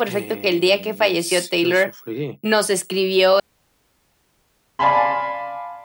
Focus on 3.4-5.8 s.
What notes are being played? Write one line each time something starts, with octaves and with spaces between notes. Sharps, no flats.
D5 F5 G#5 A5 B5 C6